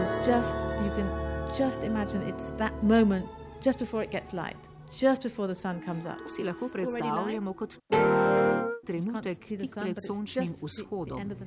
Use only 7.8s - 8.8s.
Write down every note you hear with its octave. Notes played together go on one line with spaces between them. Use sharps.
A#2 D#3 G3 A#3 C4 G4 A4 A#4